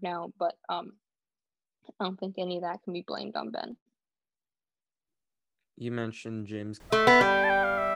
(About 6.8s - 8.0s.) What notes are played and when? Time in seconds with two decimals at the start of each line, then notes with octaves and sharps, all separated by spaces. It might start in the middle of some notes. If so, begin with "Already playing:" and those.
6.92 A3 E5
7.07 B3
7.21 G3 G5
7.44 A5
7.50 G5
7.64 F5
7.78 E5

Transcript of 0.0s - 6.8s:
now, but um, I don't think any of that can be blamed on Ben. You mentioned James